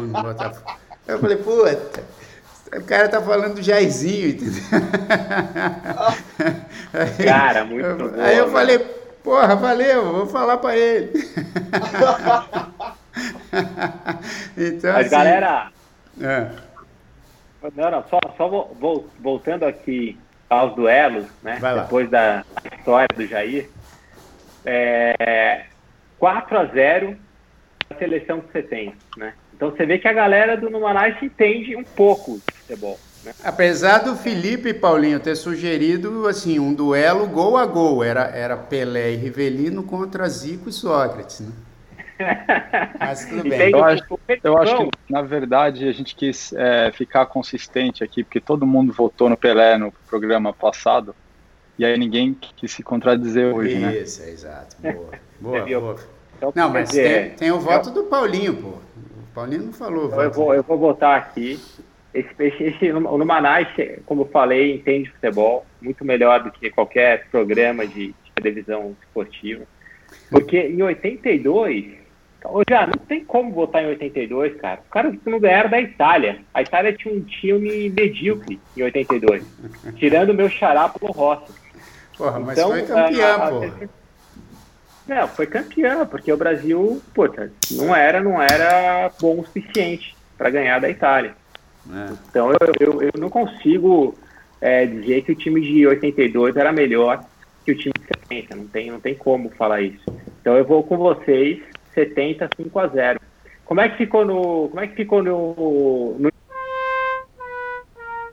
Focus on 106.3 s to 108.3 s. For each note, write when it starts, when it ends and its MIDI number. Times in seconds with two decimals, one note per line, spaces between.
106.52 107.19 72
107.38 107.78 71
107.98 108.27 70